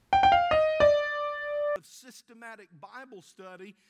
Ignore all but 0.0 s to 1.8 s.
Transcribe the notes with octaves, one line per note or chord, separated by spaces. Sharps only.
G5
G5
F5
D#5
D5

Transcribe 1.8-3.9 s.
of systematic Bible study